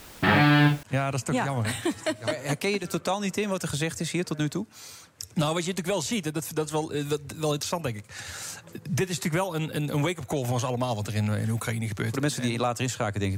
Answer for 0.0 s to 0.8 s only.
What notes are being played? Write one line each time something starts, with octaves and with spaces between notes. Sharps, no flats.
F#2
G#2
D3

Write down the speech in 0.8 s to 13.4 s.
Ja, dat is toch Ja. jammer. Hè? Ja, maar herken je er totaal niet in wat er gezegd is hier tot nu toe? Nou, wat je natuurlijk wel ziet, dat, dat is wel, eh, wel interessant, denk ik. Dit is natuurlijk wel een, een, een wake-up call voor ons allemaal... wat er in, in Oekraïne gebeurt. Voor de mensen die later inschakelen denken...